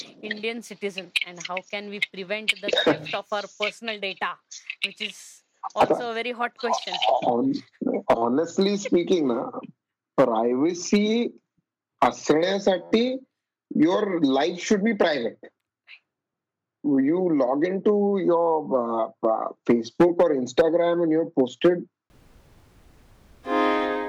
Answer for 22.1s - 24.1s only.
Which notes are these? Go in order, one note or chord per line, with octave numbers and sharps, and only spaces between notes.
C4 D#4 F4 G#4